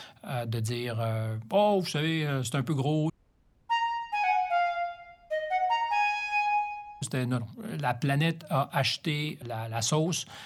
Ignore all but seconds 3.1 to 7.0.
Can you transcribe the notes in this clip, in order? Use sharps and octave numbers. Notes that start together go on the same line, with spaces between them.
A#5
G#5
F#5
F5
D#5
F#5
A#5
G#5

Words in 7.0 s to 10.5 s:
C'était... Non, non. La planète a acheté la, la sauce.